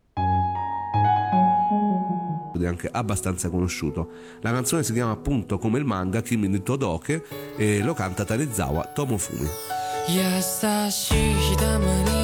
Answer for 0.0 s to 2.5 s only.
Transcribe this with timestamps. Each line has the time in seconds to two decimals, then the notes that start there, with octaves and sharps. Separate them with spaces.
0.17 F#2 G#5
0.55 A#5
0.94 G#2 G#5
1.04 F#5
1.16 G#5
1.32 F#3 G#5
1.71 G#3
1.81 G#3
1.90 F#3
2.09 F3
2.29 D#3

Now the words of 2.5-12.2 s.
ed è anche abbastanza conosciuto. La canzone si chiama appunto come il manga Kimi ni Todoke e lo canta Tanezawa Tomofumi. 優しい日だまり